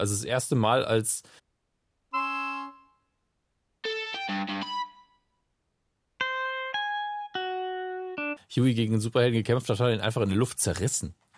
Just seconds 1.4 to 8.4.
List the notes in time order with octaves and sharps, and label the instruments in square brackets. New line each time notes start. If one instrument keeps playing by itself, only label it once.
[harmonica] C#4 C6 [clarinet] E6
[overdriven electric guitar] A4
G5
G2
G2
B5
[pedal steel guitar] C5
G#5
F#4
D4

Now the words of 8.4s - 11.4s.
Huey gegen den Superhelden gekämpft hat, hat er ihn einfach in die Luft zerrissen.